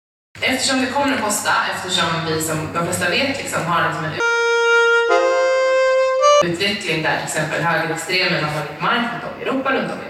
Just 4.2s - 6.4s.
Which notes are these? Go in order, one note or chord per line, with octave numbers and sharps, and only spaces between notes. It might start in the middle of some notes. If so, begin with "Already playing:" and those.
Already playing: A#4
F4 G#4 C5
D5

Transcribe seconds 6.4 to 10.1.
utveckling där till exempel högerextremen har tagit mark runt om i Europa, runt om i